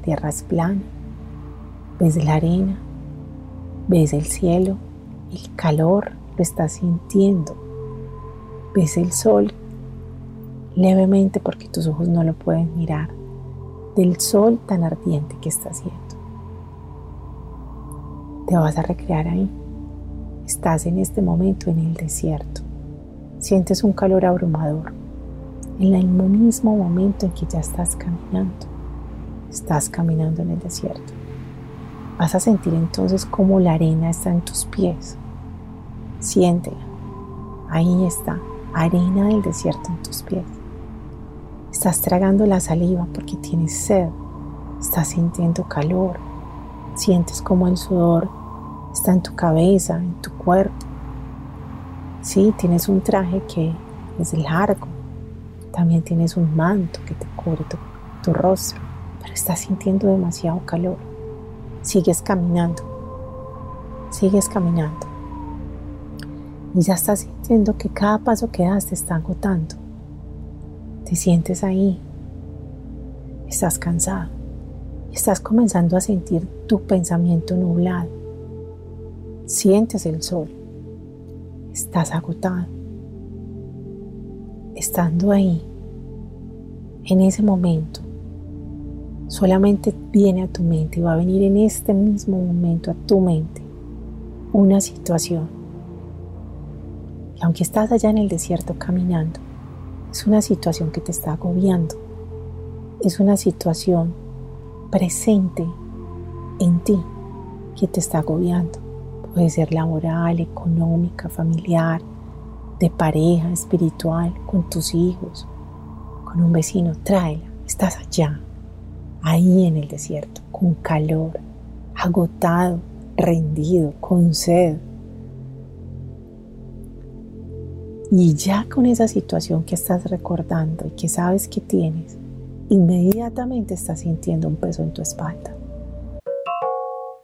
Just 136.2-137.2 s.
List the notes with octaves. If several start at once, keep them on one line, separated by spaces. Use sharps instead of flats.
B4 C#5
F5 C6 C#6 E6 E7 F7
A#4 C5 F#5 G#5 C#6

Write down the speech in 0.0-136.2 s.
tierra es plana, ves la arena, ves el cielo, el calor lo estás sintiendo, ves el sol levemente porque tus ojos no lo pueden mirar, del sol tan ardiente que está haciendo. Te vas a recrear ahí. Estás en este momento en el desierto. Sientes un calor abrumador. En el mismo momento en que ya estás caminando. Estás caminando en el desierto. Vas a sentir entonces cómo la arena está en tus pies. Siéntela. Ahí está, arena del desierto en tus pies. Estás tragando la saliva porque tienes sed. Estás sintiendo calor. Sientes como el sudor está en tu cabeza, en tu cuerpo. Sí, tienes un traje que es largo. También tienes un manto que te cubre tu, rostro. Pero estás sintiendo demasiado calor. Sigues caminando. Sigues caminando. Y ya estás sintiendo que cada paso que das te está agotando. Te sientes ahí. Estás cansado. Estás comenzando a sentir tu pensamiento nublado. Sientes el sol. Estás agotado. Estando ahí, en ese momento, solamente viene a tu mente y va a venir en este mismo momento a tu mente una situación que aunque estás allá en el desierto caminando, es una situación que te está agobiando. Es una situación presente en ti que te está agobiando. Puede ser laboral, económica, familiar, de pareja, espiritual, con tus hijos, con un vecino. Tráela. Estás allá, ahí en el desierto, con calor, agotado, rendido, con sed Y ya con esa situación que estás recordando y que sabes que tienes, inmediatamente estás sintiendo un peso en tu espalda.